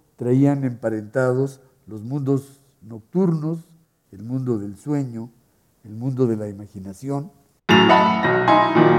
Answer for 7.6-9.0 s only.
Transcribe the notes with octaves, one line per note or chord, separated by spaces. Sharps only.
F#2 A2 A6 F7
D#5 E5 F#5 A5 B5
B1 A#6
D#4 E4 G#5 C6
A#2 D#3 F3 F#3